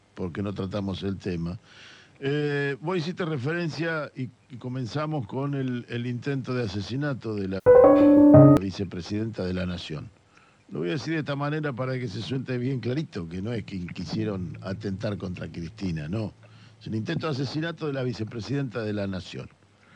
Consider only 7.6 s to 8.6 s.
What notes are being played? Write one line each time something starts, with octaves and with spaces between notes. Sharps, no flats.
B4
C5
D4 C#5
D4
D4
C#3 D#5